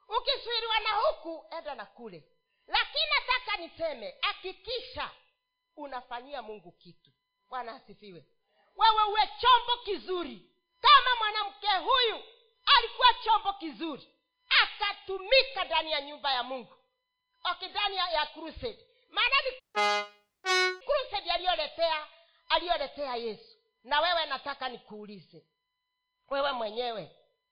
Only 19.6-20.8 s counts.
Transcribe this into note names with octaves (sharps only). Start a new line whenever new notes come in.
G#3 G#4
F#4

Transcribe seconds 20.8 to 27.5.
crusade aliyoletea aliyoletea yesu na wewe nataka nikuulize. Wewe mwenyewe